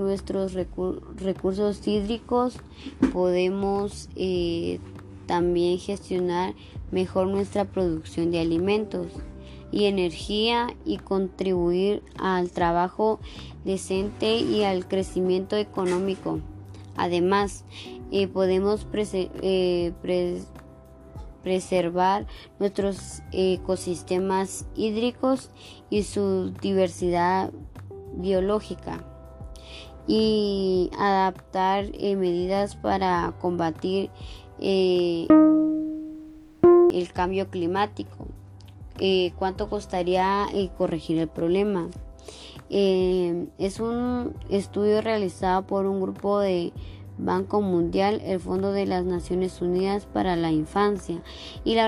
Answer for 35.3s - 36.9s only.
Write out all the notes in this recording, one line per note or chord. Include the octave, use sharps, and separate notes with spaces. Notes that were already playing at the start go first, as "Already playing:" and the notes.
Already playing: D#4
F4